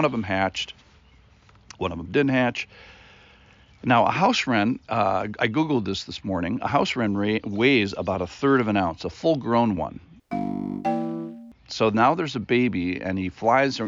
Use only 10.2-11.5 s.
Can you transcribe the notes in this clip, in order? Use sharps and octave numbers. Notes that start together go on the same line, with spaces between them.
G1 F5
E3 A#3 D5 G5